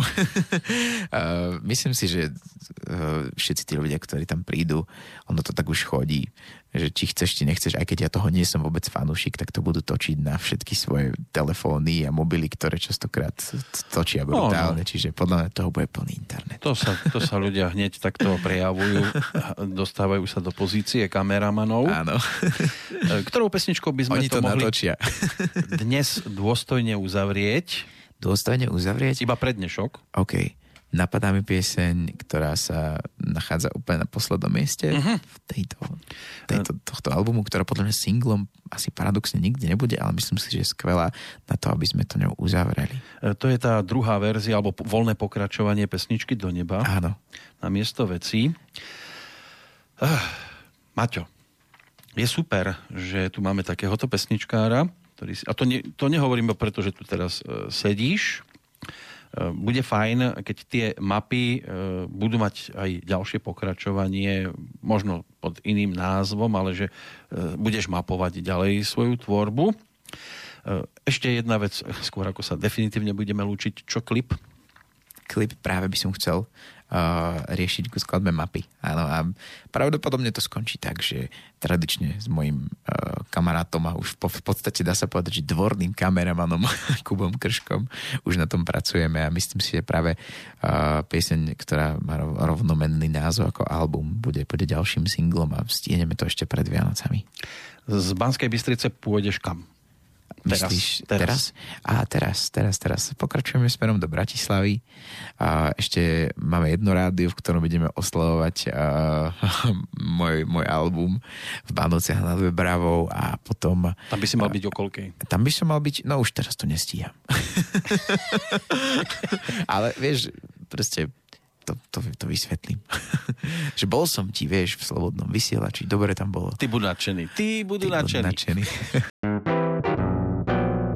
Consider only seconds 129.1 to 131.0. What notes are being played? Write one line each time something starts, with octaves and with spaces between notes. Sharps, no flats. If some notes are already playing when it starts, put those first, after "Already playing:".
G#2
E3 C4 E4 G4 B4
D#3 F#3 F4 G4 A#4
A#1 F#2
A#1 F3 F#3 B3 D5 G5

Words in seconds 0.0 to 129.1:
uh, myslím si, že všetci tí ľudia, ktorí tam prídu, ono to tak už chodí že či chceš, či nechceš, aj keď ja toho nie som vôbec fanúšik, tak to budú točiť na všetky svoje telefóny a mobily, ktoré častokrát točia brutálne, no, no. čiže podľa mňa toho bude plný internet. To sa, to sa ľudia hneď takto prejavujú, dostávajú sa do pozície kameramanov. Áno. Ktorou pesničkou by sme Oni to, to mohli natočia. dnes dôstojne uzavrieť? Dôstojne uzavrieť? Iba pre dnešok. OK napadá mi pieseň, ktorá sa nachádza úplne na poslednom mieste uh-huh. v tejto, tejto, tohto albumu, ktorá podľa mňa singlom asi paradoxne nikdy nebude, ale myslím si, že je skvelá na to, aby sme to ňou uzavreli. E, to je tá druhá verzia, alebo voľné pokračovanie pesničky do neba. Áno. Na miesto vecí. Uh, Maťo, je super, že tu máme takéhoto pesničkára, ktorý si, a to, ne, to nehovorím preto, že tu teraz uh, sedíš, bude fajn, keď tie mapy eh, budú mať aj ďalšie pokračovanie, možno pod iným názvom, ale že eh, budeš mapovať ďalej svoju tvorbu. Ešte jedna vec, skôr ako sa definitívne budeme lúčiť, čo klip? Klip práve by som chcel riešiť ku skladbe mapy. Áno, a pravdepodobne to skončí tak, že tradične s mojim uh, kamarátom a už po, v podstate dá sa povedať, že dvorným kameramanom Kubom Krškom už na tom pracujeme a myslím si, že práve uh, pieseň, ktorá má rovnomenný názov ako album, bude, bude ďalším singlom a stihneme to ešte pred Vianocami. Z Banskej Bystrice pôjdeš kam? Myslíš teraz, teraz? A teraz, teraz, teraz. Pokračujeme smerom do Bratislavy. A ešte máme jedno rádio, v ktorom budeme oslavovať uh, môj, môj album v Bánociach nad Webravou a potom... Tam by si mal byť okolkej. Tam by som mal byť, no už teraz to nestíham. Ale vieš, proste to, to, to vysvetlím. že bol som ti, vieš, v slobodnom vysielači, dobre tam bolo. Ty budú nadšení. Ty budú Ty nadšení. nadšení.